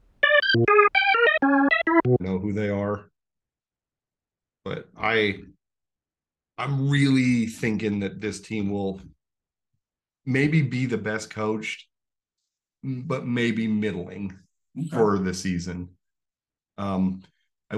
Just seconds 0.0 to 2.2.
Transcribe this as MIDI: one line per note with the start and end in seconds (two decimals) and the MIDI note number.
0.23 0.40 74
0.42 0.54 91
0.54 0.64 46
0.68 0.87 68
0.95 1.14 79
1.14 1.26 70
1.27 1.37 75
1.42 1.68 61
1.71 1.81 76
1.87 2.00 64
2.05 2.16 47